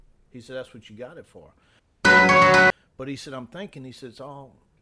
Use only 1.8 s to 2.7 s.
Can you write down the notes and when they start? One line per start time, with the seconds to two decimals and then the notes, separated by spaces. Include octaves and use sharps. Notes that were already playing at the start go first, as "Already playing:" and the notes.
2.05 F#3 B4
2.29 C#5
2.42 F#3
2.54 B4